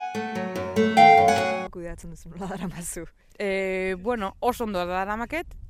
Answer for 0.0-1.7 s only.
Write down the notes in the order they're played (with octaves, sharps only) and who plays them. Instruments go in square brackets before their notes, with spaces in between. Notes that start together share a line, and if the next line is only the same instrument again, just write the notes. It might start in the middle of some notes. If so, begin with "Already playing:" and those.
Already playing: [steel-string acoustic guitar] F#5 G#5
A3
F#3
F#2
A3
D#3 F5 G5
F#2
F#5 G#5
F#3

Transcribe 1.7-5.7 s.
kudeatzen duzu, nola dara mazu. E, bueno, oso ondo da daramaket,